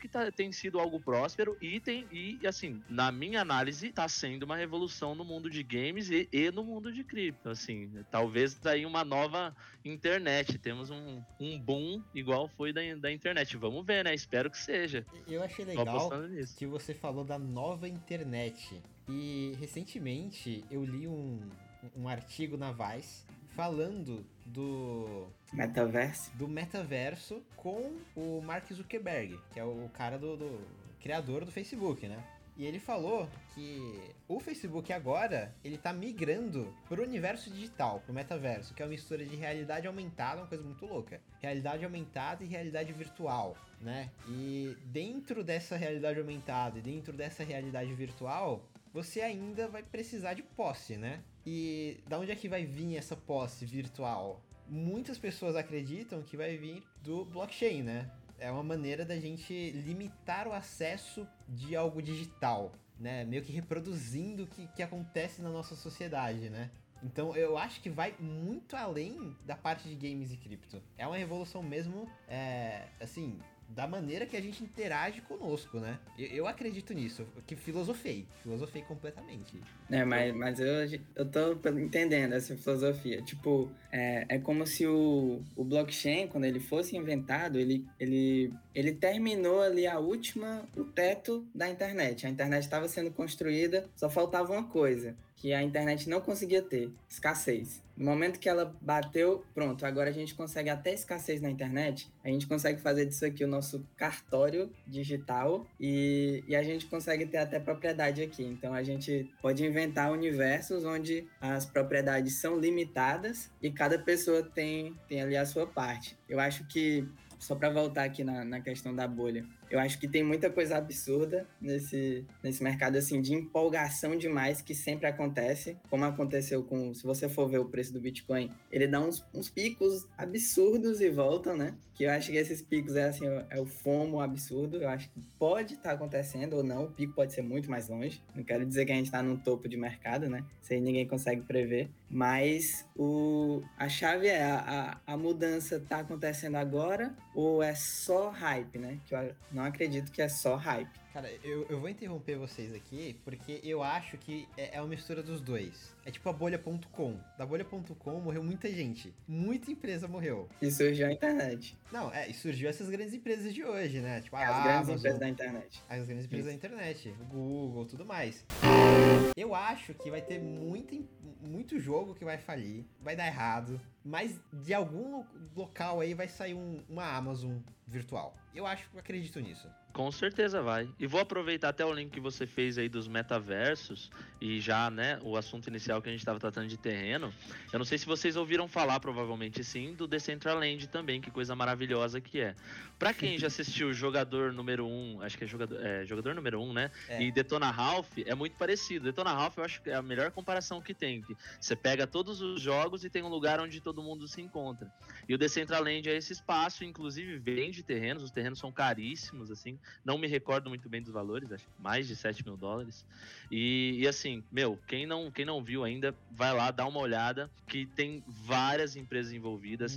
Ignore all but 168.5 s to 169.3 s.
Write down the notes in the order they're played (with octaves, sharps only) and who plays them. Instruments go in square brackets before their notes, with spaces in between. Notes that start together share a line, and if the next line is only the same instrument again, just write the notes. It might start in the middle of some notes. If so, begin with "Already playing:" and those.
[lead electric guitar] B1 [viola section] C4 G4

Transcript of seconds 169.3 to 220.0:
Eu acho que vai ter muito, muito jogo que vai falir. vai, vai dar errado. Mas de algum local aí vai sair um, uma Amazon virtual. Eu acho, acredito nisso. Com certeza vai. E vou aproveitar até o link que você fez aí dos metaversos e já, né, o assunto inicial que a gente estava tratando de terreno. Eu não sei se vocês ouviram falar, provavelmente sim, do Decentraland também, que coisa maravilhosa que é. Para quem já assistiu Jogador Número 1, acho que é Jogador, é, jogador Número 1, né? É. E Detona Ralph, é muito parecido. Detona Ralph eu acho que é a melhor comparação que tem. Que você pega todos os jogos e tem um lugar onde todo mundo se encontra. E o Decentraland é esse espaço, inclusive vende terrenos, os terrenos são caríssimos, assim. Não me recordo muito bem dos valores, acho que mais de 7 mil dólares. E, e, assim, meu, quem não, quem não viu ainda, vai lá, dá uma olhada, que tem várias empresas envolvidas.